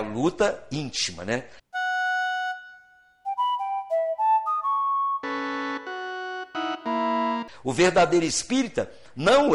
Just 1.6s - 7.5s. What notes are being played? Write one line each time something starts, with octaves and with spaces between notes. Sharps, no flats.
F#5
G5
B5
G5
E5
A5
D#6
C#6
C#4 A4 B4
F#4
D#4 E4 F#5
A#3 E4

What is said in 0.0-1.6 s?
luta íntima, né?